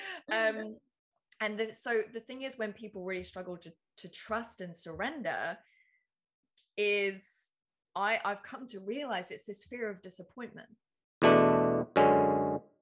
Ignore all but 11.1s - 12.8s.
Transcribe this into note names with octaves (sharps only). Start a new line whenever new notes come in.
E2 B2 A3 D4
F#2 D3 G#3 C#4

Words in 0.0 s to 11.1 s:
Um, and the, so the thing is when people really struggle to, to trust and surrender is I, I've come to realize it's this fear of disappointment.